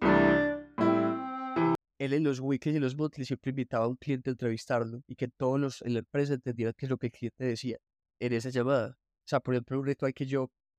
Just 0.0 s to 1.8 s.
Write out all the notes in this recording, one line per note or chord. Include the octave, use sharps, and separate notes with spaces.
C2 C3 E3 A3 D4
A2 G3 C4 E4
C3 E3